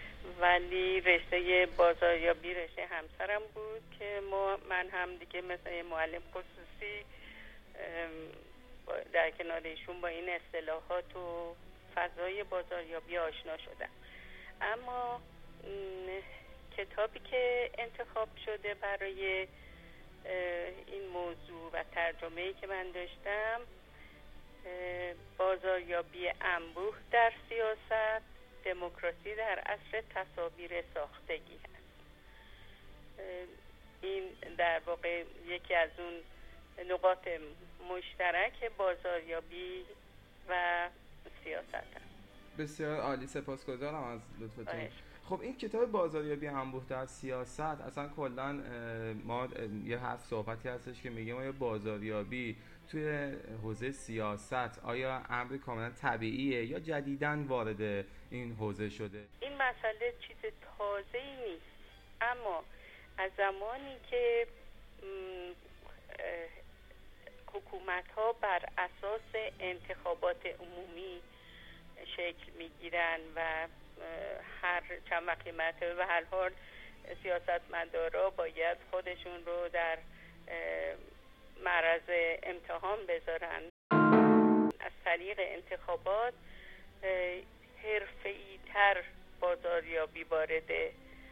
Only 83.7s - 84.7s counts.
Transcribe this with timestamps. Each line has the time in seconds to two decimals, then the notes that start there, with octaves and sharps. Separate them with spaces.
83.91 D#3 A3 F4 C6 F6
84.12 A3 A#3 D#4 F#4 A4 E5